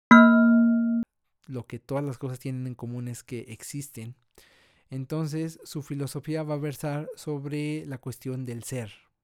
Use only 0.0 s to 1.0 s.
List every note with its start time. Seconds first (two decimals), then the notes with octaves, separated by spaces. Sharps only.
0.11 A#3 F6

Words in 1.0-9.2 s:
lo que todas las cosas tienen en común es que existen. Entonces, su filosofía va a versar sobre la cuestión del ser,